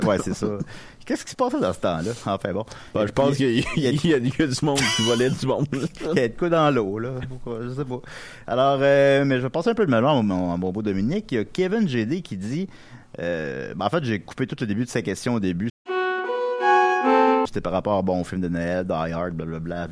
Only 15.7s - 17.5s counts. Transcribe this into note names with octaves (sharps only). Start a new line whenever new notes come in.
F#4
B4
F#4 G#5
C4 A4